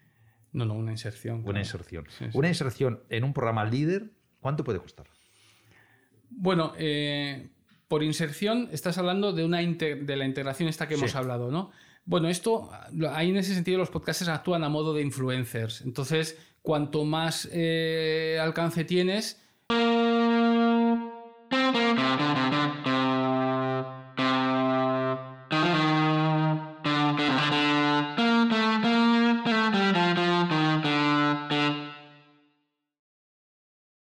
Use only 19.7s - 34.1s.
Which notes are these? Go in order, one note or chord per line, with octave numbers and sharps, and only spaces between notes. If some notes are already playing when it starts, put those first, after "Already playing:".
Already playing: A#3
C4
A#3
C3
D3
C3
D3
C3
C3
D#3
F3
D#3
D3
D3
C3
D3
D3
A#3
A3
A#3
A#3
A3
G3
F3
F3
D#3
D3
D3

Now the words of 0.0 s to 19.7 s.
No, no, una inserción. Una claro. inserción. Sí, sí. Una inserción en un programa líder, ¿cuánto puede costar? Bueno, eh, por inserción estás hablando de, una de la integración esta que Sí. hemos hablado, ¿no? Bueno, esto, ahí en ese sentido los podcasters actúan a modo de influencers. Entonces, cuanto más eh, alcance tienes,